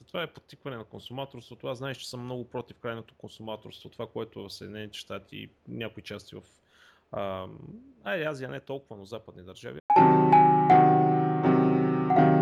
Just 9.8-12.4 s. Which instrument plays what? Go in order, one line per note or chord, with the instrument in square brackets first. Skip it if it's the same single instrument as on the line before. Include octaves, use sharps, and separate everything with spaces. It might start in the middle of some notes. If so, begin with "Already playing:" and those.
[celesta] G#5
[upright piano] C3 D#3 F#3 [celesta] A5
[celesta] G#5
[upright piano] C3 D#3 F#3 [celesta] F#5
[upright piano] C3 D#3 F#3
[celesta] F#5
[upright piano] C3 D#3 F#3 [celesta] F5